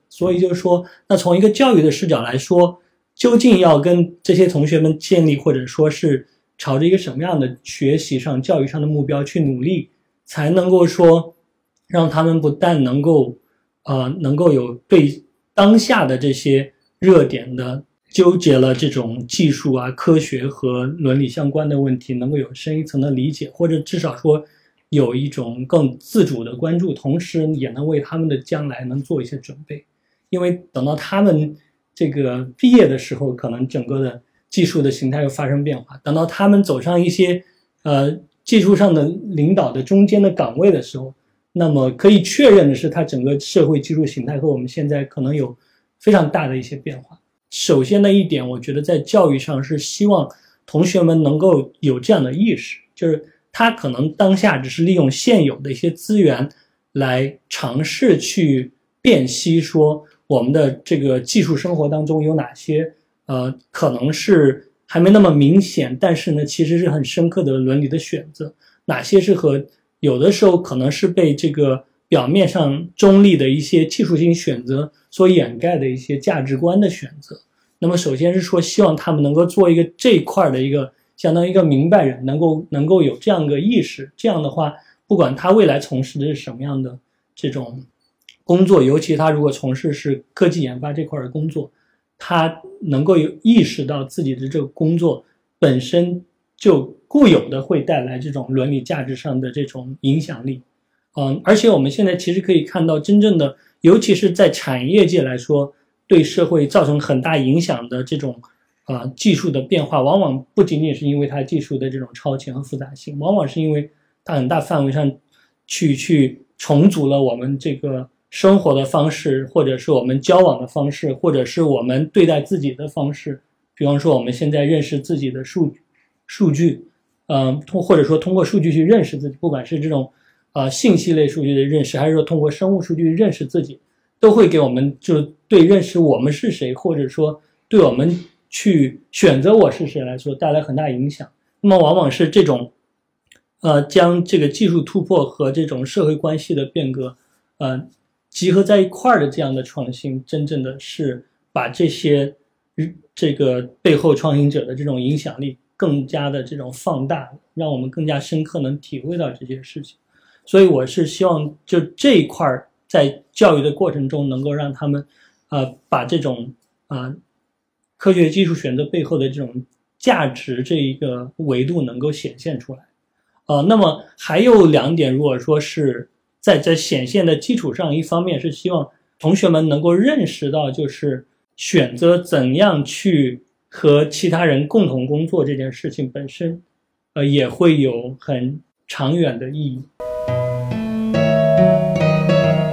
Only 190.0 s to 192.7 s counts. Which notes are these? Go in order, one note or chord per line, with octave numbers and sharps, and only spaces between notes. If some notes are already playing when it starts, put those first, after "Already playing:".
Already playing: B4 D#5
B2
A3
D#3 C#5 E5
F#3
C#5
D#3 B4 D#5
C#5 E5
D#3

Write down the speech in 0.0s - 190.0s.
所以就是说，那从一个教育的视角来说，究竟要跟这些同学们建立，或者说是朝着一个什么样的学习上、教育上的目标去努力，才能够说。让他们不但能够，呃，能够有对当下的这些热点的纠结了这种技术啊、科学和伦理相关的问题，能够有深一层的理解，或者至少说有一种更自主的关注，同时也能为他们的将来能做一些准备。因为等到他们这个毕业的时候，可能整个的技术的形态又发生变化；等到他们走上一些呃技术上的领导的中间的岗位的时候。那么可以确认的是，它整个社会技术形态和我们现在可能有非常大的一些变化。首先的一点，我觉得在教育上是希望同学们能够有这样的意识，就是他可能当下只是利用现有的一些资源来尝试去辨析，说我们的这个技术生活当中有哪些呃可能是还没那么明显，但是呢其实是很深刻的伦理的选择，哪些是和。有的时候可能是被这个表面上中立的一些技术性选择所掩盖的一些价值观的选择。那么，首先是说，希望他们能够做一个这一块的一个相当于一个明白人，能够能够有这样个意识。这样的话，不管他未来从事的是什么样的这种工作，尤其他如果从事是科技研发这块的工作，他能够有意识到自己的这个工作本身就。固有的会带来这种伦理价值上的这种影响力，嗯，而且我们现在其实可以看到，真正的，尤其是在产业界来说，对社会造成很大影响的这种，啊，技术的变化，往往不仅仅是因为它技术的这种超前和复杂性，往往是因为它很大范围上，去去重组了我们这个生活的方式，或者是我们交往的方式，或者是我们对待自己的方式，比方说我们现在认识自己的数数据。嗯，通或者说通过数据去认识自己，不管是这种，呃，信息类数据的认识，还是说通过生物数据认识自己，都会给我们就对认识我们是谁，或者说对我们去选择我是谁来说带来很大影响。那么往往是这种，呃，将这个技术突破和这种社会关系的变革，呃，集合在一块儿的这样的创新，真正的是把这些这个背后创新者的这种影响力。更加的这种放大，让我们更加深刻能体会到这些事情。所以我是希望，就这一块儿在教育的过程中，能够让他们，呃，把这种啊科学技术选择背后的这种价值这一个维度能够显现出来。呃，那么还有两点，如果说是在这显现的基础上，一方面是希望同学们能够认识到，就是选择怎样去和其他人共同工作这件事情本身，呃，也会有很长远的意义。